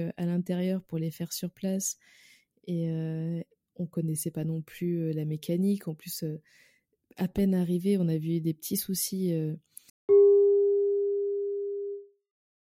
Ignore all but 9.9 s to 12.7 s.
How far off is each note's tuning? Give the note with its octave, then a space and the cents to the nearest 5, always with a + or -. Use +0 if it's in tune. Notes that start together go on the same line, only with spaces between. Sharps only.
G4 +45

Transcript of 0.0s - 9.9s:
euh, à l'intérieur pour les faire sur place. Et euh, on connaissait pas non plus euh, la mécanique. En plus, euh, à peine arrivé, on a vu des petits soucis euh,